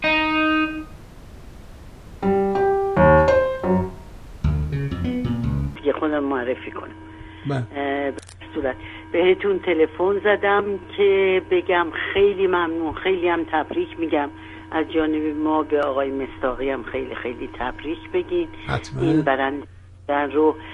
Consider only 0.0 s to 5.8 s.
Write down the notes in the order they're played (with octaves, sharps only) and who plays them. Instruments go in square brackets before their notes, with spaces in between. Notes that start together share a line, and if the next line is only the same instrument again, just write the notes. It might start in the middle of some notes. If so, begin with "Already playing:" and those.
[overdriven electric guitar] D#4
[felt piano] G3
G4
D#2
C5
F#2
[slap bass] D2
C#3
F2
B3
A#2
C#2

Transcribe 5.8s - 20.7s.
دیگه خودم معرفی کنم. بله. صورت. بهتون تلفن زدم که بگم خیلی ممنون خیلی هم تبریک میگم. از جانب ما به آقای مستاقی هم خیلی خیلی تبریک بگین. حتما. این برند رو